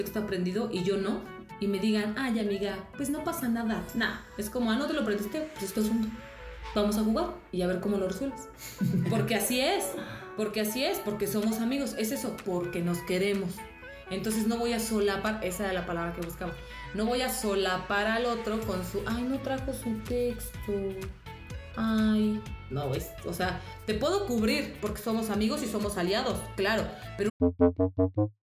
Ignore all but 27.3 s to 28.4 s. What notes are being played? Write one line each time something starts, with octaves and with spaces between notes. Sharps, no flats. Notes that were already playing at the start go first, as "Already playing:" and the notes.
F2
F2
F#2
F#2
G#2